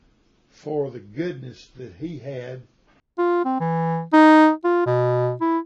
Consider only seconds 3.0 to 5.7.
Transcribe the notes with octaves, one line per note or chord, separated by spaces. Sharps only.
F4
C4
E3
D#4
F4
B2
E4